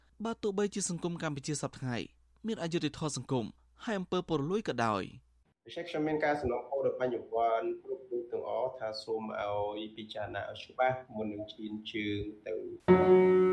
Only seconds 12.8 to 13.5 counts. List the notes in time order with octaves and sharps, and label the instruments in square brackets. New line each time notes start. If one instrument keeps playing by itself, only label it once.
[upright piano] F#3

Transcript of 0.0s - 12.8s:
បើទោះបីជាសង្គមកម្ពុជាសប្តាហ៍ថ្ងៃមានអយុត្តិធម៌សង្គមហើយអំពើពុករលួយក៏ដោយដូច្នេះខ្ញុំមានការសំណូមពរដល់បញ្ញវន្តគ្រប់រូបទាំងអស់ថាសូមឲ្យពិចារណាឲ្យច្បាស់មុននឹងឈានជើងទៅ